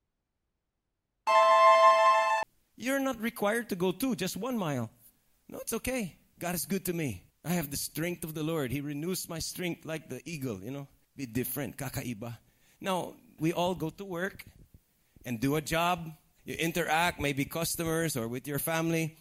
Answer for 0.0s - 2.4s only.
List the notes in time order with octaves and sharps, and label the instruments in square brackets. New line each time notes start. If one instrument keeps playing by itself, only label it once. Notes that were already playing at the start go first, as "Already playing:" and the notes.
[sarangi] E5 [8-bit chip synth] A5 [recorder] C6